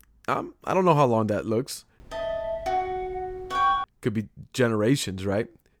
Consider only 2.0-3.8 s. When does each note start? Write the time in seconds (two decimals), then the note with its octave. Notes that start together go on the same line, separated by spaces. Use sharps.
2.11 D#5 E5 A5
2.66 F#4 F#5
3.50 F#5 G5 C#6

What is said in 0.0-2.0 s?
Um, I don't know how long that looks.